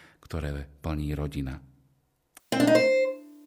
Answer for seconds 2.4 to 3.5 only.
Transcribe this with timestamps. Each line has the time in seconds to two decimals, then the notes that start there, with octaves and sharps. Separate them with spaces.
2.52 C4
2.60 D4
2.67 D#4
2.75 C5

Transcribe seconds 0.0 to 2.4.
ktoré plní rodina.